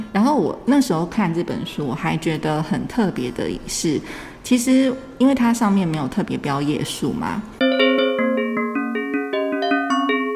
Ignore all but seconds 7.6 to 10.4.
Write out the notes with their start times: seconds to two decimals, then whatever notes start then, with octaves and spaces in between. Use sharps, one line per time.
7.61 C4 C5
7.72 C#5
7.79 G#4 C5
7.98 C4 C5
8.19 A#3
8.38 G#4
8.57 A#3
8.75 C#4
8.95 G#4
9.14 C#4
9.33 G4 D#5
9.53 C#4
9.62 F5
9.71 C#4
9.90 C4 C#6
10.09 G#4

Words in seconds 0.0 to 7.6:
然后我那时候看这本书，我还觉得很特别的是，其实因为它上面没有特别标页数嘛。